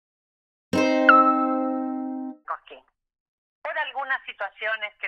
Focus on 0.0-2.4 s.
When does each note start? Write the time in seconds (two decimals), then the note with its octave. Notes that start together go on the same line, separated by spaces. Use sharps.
0.73 C4 D#4 C5
1.09 E6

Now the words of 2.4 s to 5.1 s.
Cosquín, por algunas situaciones que